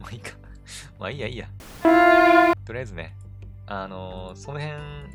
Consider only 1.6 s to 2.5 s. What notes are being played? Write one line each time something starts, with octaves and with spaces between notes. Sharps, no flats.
E4 F4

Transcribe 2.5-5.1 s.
とりあえずね。あのー、その辺、